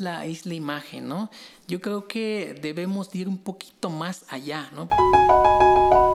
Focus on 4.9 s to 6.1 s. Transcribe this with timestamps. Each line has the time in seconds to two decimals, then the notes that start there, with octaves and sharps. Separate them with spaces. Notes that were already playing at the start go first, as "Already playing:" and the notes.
4.91 G#5
4.98 F#4 B5
5.13 G#5
5.29 D#5 F#5 B5
5.45 G#5
5.60 F#4 G#5
5.76 G#5
5.91 D#5 F#5 B5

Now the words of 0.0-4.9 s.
la, es la imagen, ¿no? Yo creo que debemos ir un poquito más allá, ¿no?